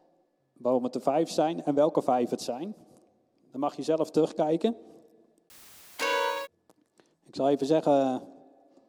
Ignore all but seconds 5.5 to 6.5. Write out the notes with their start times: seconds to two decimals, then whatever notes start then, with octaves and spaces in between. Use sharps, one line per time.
5.99 D#4 A#4 B4 C#5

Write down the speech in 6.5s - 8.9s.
Ik zal even zeggen